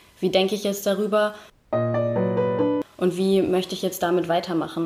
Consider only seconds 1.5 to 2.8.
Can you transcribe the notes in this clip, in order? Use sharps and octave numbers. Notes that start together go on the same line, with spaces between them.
A#2 D#5
D5
F#3 B4
B4
D4 B4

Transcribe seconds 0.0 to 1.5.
wie denke ich jetzt darüber